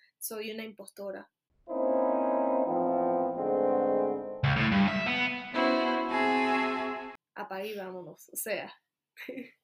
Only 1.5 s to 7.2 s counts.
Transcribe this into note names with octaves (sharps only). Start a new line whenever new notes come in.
A#3 C4 C#4 D#4 E4 C5
A1 F3 B3 C4
G#2 D3 G#3 A3 B3 C4
C#2
A2
G2
E5
B3
B3 C#4 E4 F#4 C5
C4 F#4 G#4 E5 G#5 A5